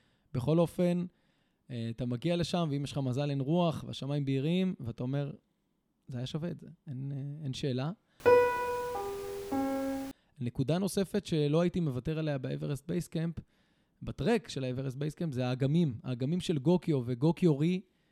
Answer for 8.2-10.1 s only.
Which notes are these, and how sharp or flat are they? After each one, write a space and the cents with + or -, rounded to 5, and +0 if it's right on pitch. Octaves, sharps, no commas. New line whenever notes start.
B4 -15
G4 +30
C#4 -45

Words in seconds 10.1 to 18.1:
נקודה נוספת שלא הייתי מוותר עליה באברסט base camp, בטרק של האברסט base camp, זה האגמים. האגמים של גוקיו וגוקיו רי,